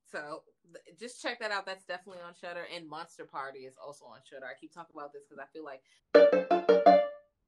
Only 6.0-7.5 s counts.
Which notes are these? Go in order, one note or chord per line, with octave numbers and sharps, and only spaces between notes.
A#4 D5
A4 C5
F4 A4
A#4 D5
D5 F5